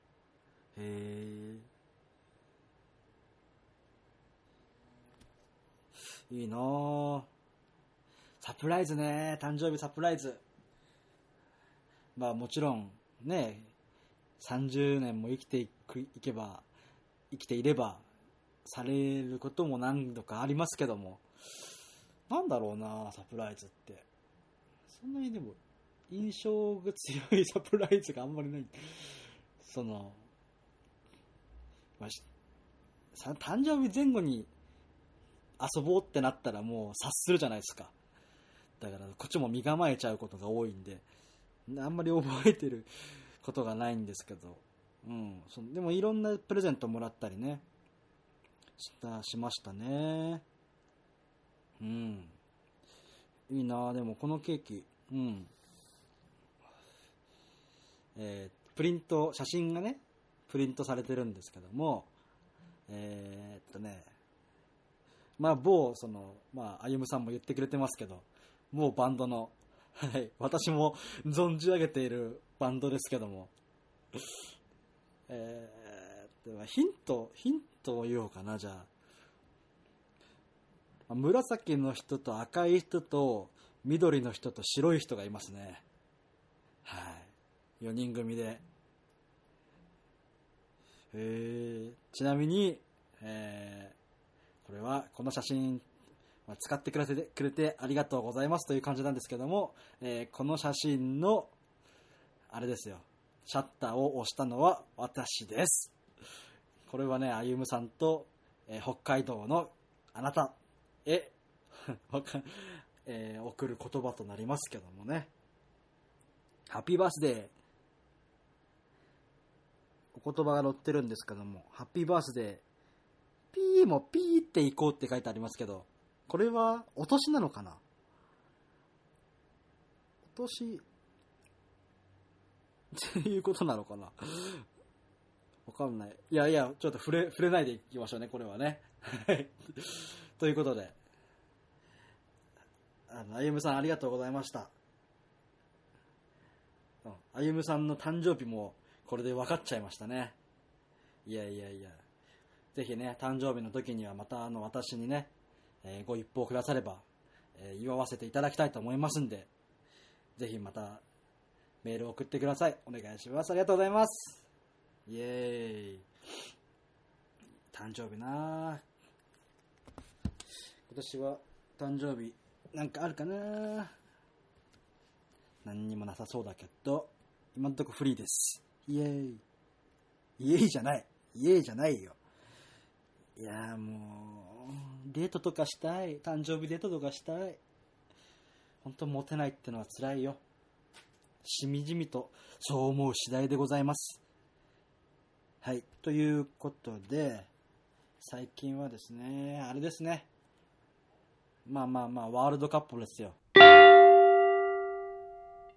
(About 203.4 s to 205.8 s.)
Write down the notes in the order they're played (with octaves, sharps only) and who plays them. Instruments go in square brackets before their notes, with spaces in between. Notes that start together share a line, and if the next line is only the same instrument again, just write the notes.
[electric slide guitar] G4 F5